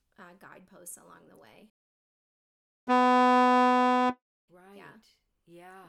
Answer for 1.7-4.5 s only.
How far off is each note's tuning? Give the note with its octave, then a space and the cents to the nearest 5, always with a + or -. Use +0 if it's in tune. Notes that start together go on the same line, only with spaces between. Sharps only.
B3 +25